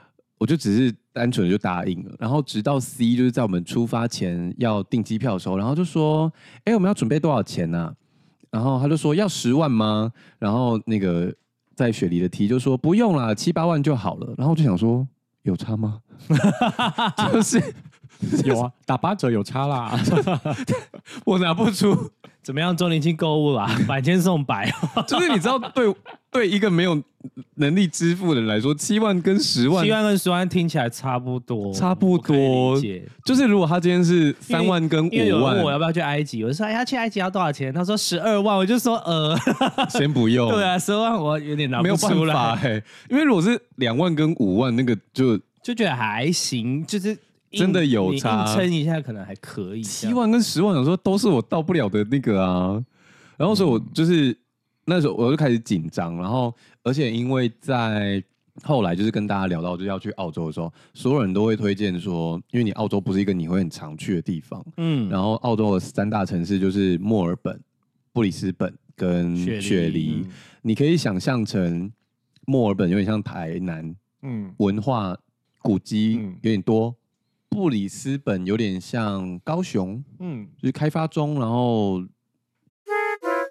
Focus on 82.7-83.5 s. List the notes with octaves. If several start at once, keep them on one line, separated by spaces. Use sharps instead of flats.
G#4 A4
E4 F4 B4 C#5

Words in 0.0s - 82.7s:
我就只是单纯的就答应了。然后直到 C 就是在我们出发前要订机票的时候，然后就说：“哎，我们要准备多少钱呢？”然后他就说：“要十万吗？”然后那个。在雪梨的 T 就说不用啦，七八万就好了。然后我就想说，有差吗？就是有啊，打八折有差啦。我拿不出。怎么样？周年庆购物啦， 百千送百。就是你知道，对对一个没有能力支付的人来说，七万跟十万，七万跟十万听起来差不多，差不多。就是如果他今天是三万跟五万，问我要不要去埃及？我说哎呀，去埃及要多少钱？他说十二万，我就说呃，先不用。对啊，十二万我有点拿不出来。因为如果是两万跟五万，那个就就觉得还行，就是。真的有差，撑一下可能还可以。七万跟十万，有时候都是我到不了的那个啊。然后所以，我就是那时候我就开始紧张。然后，而且因为在后来就是跟大家聊到就要去澳洲的时候，所有人都会推荐说，因为你澳洲不是一个你会很常去的地方。嗯。然后，澳洲的三大城市就是墨尔本、布里斯本跟雪梨。你可以想象成墨尔本有点像台南，嗯，文化古迹有点多。布里斯本有点像高雄，嗯，就是开发中，然后